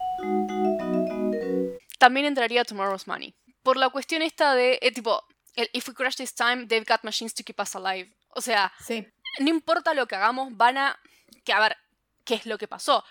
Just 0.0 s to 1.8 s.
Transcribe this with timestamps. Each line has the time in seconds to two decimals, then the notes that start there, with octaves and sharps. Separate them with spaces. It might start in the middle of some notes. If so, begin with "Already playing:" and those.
Already playing: F#5
0.18 G#3 D#4 F#4
0.49 G#3 D#4 F#4 F#5
0.65 E5
0.79 F#3 B3 D#4 F#4 D#5
0.94 E5
1.07 G#3 B3 D#4 F#4 D#5
1.33 A#4
1.41 F#3 C#4 F#4 B4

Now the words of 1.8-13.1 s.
también entraría Tomorrow's Money. Por la cuestión esta de, eh, tipo, el If we crash this time, they've got machines to keep us alive. O sea, no importa lo que hagamos, van a... Que a ver, ¿Qué es lo que pasó?